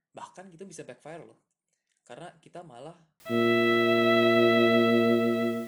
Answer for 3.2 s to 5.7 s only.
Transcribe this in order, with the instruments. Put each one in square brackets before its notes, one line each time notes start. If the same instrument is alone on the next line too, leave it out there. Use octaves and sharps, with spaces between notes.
[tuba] A#2 [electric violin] E5